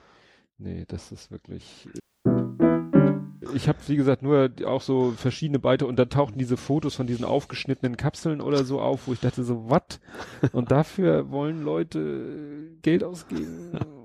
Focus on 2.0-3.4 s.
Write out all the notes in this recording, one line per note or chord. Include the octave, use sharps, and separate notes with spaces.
B2 G3 B3 E4
E3 B3 E4
D3 G3 C#4